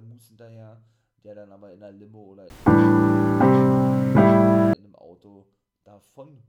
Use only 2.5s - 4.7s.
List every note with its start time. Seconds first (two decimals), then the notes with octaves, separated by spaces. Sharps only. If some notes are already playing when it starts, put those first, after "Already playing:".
2.66 A2 E3 G3 D4 G4
3.40 C3 G3 C4
4.15 A2 G3 E4